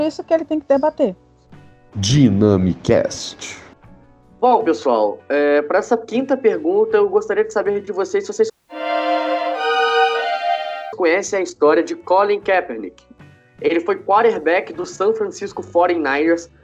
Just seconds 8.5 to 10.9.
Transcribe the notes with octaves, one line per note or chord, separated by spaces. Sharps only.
D#4 C5 D5 E5 F5
A#4 G5 D#6 F#6
D#5 F5 G5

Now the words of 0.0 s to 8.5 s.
isso que ele tem que debater. Dynamicast. Bom, pessoal, é, para essa quinta pergunta, eu gostaria de saber de vocês se vocês